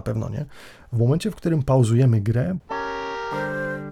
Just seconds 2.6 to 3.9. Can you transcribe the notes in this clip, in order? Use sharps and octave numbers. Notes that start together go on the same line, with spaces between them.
C#4 G4 A#4
D3 G3 C5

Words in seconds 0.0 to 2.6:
pewno nie. W momencie, w którym pauzujemy grę,